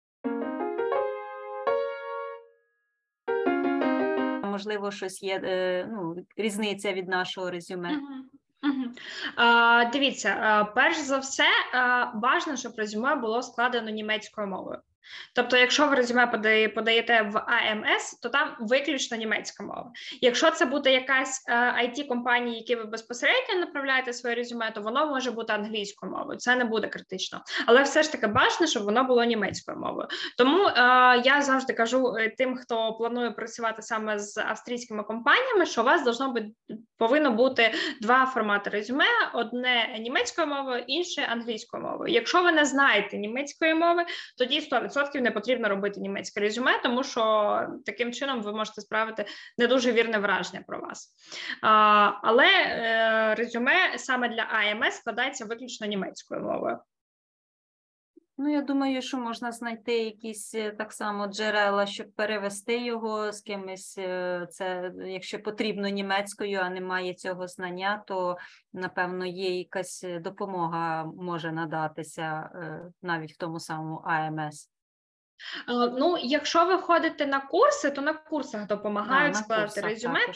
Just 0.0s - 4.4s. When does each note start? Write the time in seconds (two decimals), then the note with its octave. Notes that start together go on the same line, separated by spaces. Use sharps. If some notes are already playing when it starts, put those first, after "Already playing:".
0.24 A#3 C#4
0.42 C4 D#4
0.60 F4 G#4
0.78 G4 A#4
0.92 C#5
0.95 G#4 C5
1.67 A#4 C#5
3.28 G4 A#4
3.46 C#4 F4
3.64 C#4 F4
3.81 C4 D#4
3.99 D#4 G4
4.17 C4 D#4